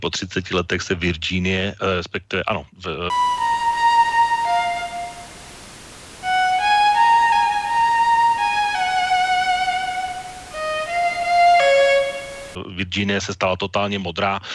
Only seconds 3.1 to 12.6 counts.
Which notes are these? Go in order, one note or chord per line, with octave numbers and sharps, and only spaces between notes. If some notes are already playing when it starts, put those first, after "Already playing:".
Already playing: B5
A#5
A#5
A#5
F5
F#5
G#5
A#5
G#5
A#5
G#5
F#5
D#5
F5
F5
C#5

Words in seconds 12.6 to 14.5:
Virginie se stala totálně modrá,